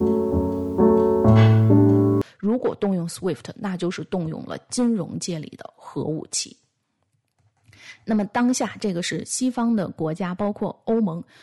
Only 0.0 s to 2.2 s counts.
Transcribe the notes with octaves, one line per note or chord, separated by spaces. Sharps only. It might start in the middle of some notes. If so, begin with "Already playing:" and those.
Already playing: F#2 F#3 A3
F#2
F#3 A3
A2
G3 D4